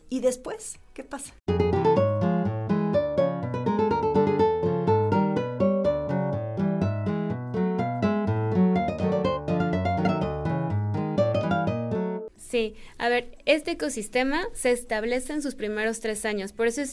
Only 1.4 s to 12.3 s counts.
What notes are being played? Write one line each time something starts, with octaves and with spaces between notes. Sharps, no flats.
F2 G#4
G#4
C3 E3 G4
A4
G#2 C#5
F3 G#3
A2
E3 G#3
D2 D5
C#3 F3 C#5
B2
B4
G#3 A#4
A4
D2 A#4
A4
D3 G3 A4
G#4
E2 A4
C#3 F3
G#2 A4
D#3 G3 A#4
B2 B4
G3 C#5
D2 D5
C#3 F#3
A2
E3 G3
G#2 E5
E3 G#3
B2
F#3 A3
B2 F5
G#3 E5
A2
F#3 A3
D#2 F5
D#5
D#3 F#3 A3 D#5
D5
D2 C5
D3 F3 D#5
F5
F#2 E5
F5
D#3 F#3 A3
F5
E5
D2 D#5
C#3 E3
G#2
D#3 G#3
A2 D5
D#5
E3 G3
F5
A#2 D#5
F#3 A3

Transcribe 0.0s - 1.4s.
¿Y después qué pasa?